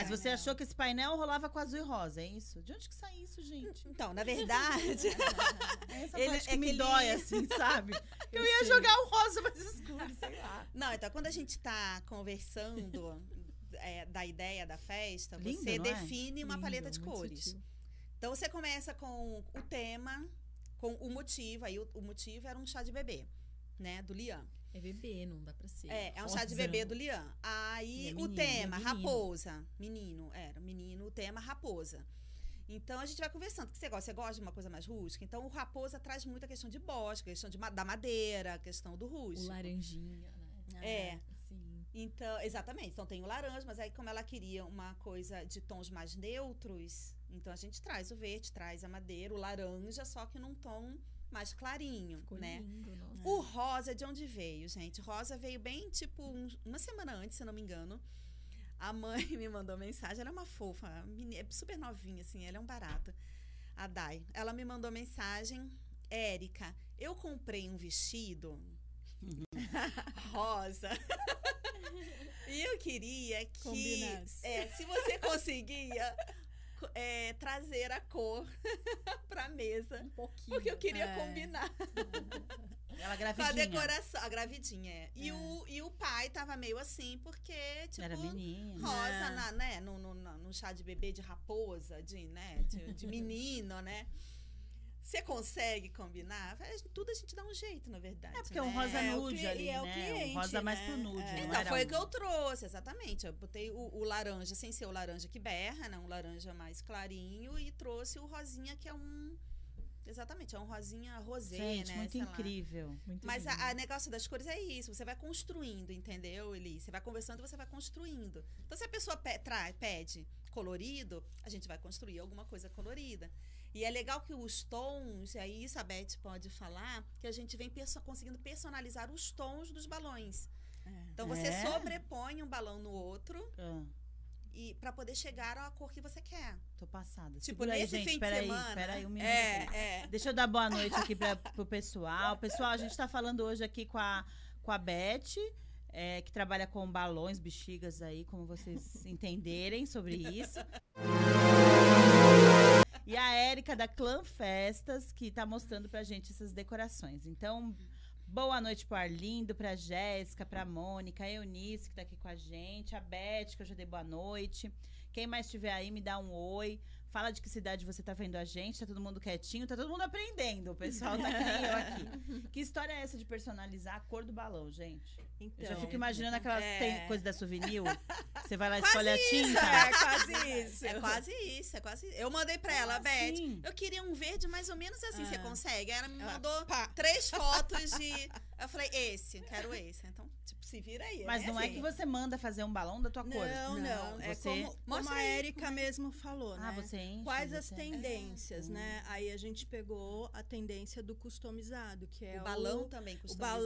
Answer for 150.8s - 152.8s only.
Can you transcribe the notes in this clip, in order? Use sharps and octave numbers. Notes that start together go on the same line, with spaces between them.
A2 F3 G#3 C5
B4
A#4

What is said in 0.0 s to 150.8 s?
Mas você achou que esse painel rolava com azul e rosa, é isso? De onde que sai isso, gente? Então, na verdade. É essa Ele- parte que é me ele- dói, assim, sabe? Eu, ia sei. jogar o rosa mais escuro, sei lá. Não, então quando a gente tá conversando é, da ideia da festa, Lindo, você é? define uma Lindo, paleta de cores. sutil. Então você começa com o tema, com o motivo. Aí o, o motivo era um chá de bebê, né? Do Lian. É bebê, não dá pra ser. É, é um chá de bebê do Lian. Aí é o menino, tema, é menino. raposa. Menino, era. Menino, o tema, raposa. Então a gente vai conversando. O que você gosta? Você gosta de uma coisa mais rústica? Então o raposa traz muita questão de bosque, questão de, da madeira, a questão do O rústico. laranjinha, né? É. Sim. Então, exatamente. Então tem o laranja, mas aí como ela queria uma coisa de tons mais neutros, então a gente traz o verde, traz a madeira, o laranja, só que num tom mais clarinho, Ficou né? lindo, nossa. O rosa de onde veio, gente? Rosa veio bem, tipo, uns- uma semana antes, se não me engano. A mãe me mandou mensagem, ela é uma fofa, é super novinha, assim, ela é um barato. A Dai. Ela me mandou mensagem, Érica, eu comprei um vestido rosa. e eu queria que, é, se você conseguia co- é, trazer a cor pra mesa. Um pouquinho. Porque eu queria É. combinar Ela com a gravidinha. decoração. A gravidinha, é. E, É. o, e o pai tava meio assim, porque, tipo, Era menina. rosa, na, né? No, no, no- no chá de bebê de raposa, de, né? De, de menino, né? Você consegue combinar? Faz- Tudo a gente dá um jeito, na verdade. É porque é um né? rosa É, o nude ali, e é o né? cliente, um rosa mais né? pro nude, É. Então, foi o que eu trouxe, exatamente. Eu botei o, o laranja, sem ser o laranja que berra, né? Um laranja mais clarinho, e trouxe o rosinha, que é um. Exatamente, é um rosinha rosé, Gente, né? muito incrível. Muito Mas lindo. a, a negócio das cores é isso, você vai construindo, entendeu, Eli? Você vai conversando e você vai construindo. Então, se a pessoa pe- pede colorido, a gente vai construir alguma coisa colorida. E é legal que os tons, e aí isso a Beth pode falar, que a gente vem perso- conseguindo personalizar os tons dos balões. É. Então, você É? sobrepõe um balão no outro Ah, e para poder chegar à cor que você quer. tô passada. Tipo, Segura aí, nesse gente. fim de peraí, semana- Peraí, um minuto. É, é. Deixa eu dar boa noite aqui pra, pro pessoal. Pessoal, a gente tá falando hoje aqui com a, com a Beth, é, que trabalha com balões, bexigas aí, como vocês entenderem sobre isso.